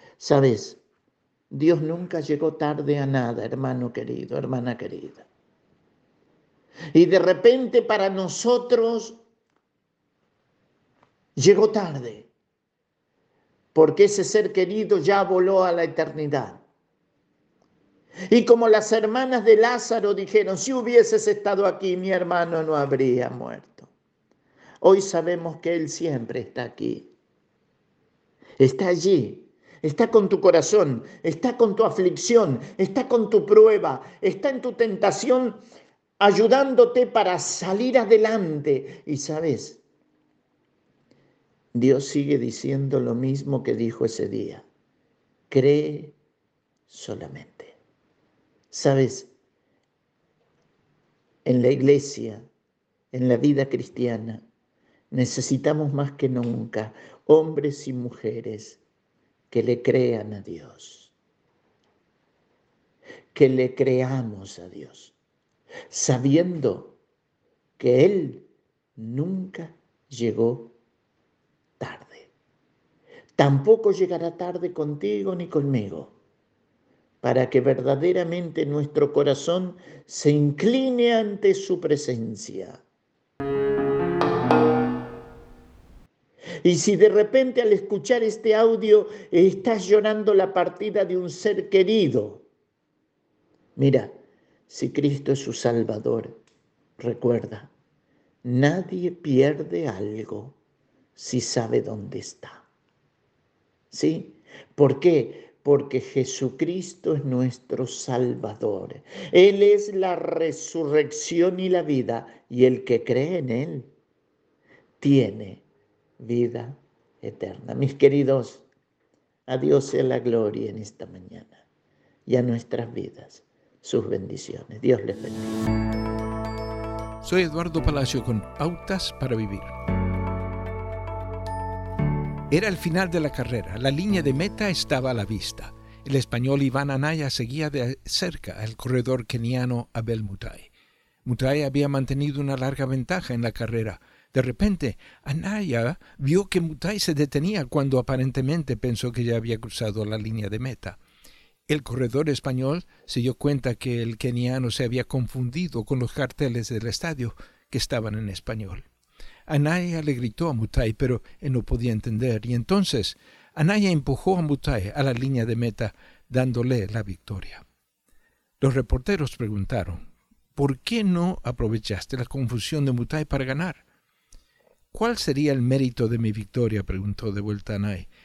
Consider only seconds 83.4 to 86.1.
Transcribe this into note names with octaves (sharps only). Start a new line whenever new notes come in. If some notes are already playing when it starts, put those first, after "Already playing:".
Already playing: C#3
G#3
C#3
F3
E1 D3
B2
D#3